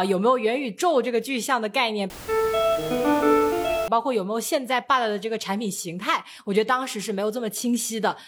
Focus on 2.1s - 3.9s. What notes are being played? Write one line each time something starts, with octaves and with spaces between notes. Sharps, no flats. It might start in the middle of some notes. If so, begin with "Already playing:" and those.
A4
E5
D#3
B3
D4
A4
F4
E5